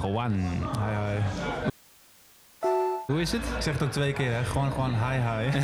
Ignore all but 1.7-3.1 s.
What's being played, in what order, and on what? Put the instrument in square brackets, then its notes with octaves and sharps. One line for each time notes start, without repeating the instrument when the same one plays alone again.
[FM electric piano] F#4 E5 [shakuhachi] A5